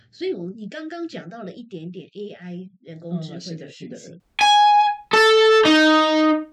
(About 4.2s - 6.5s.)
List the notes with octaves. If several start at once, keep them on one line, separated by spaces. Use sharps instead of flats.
G#5
A4
D#4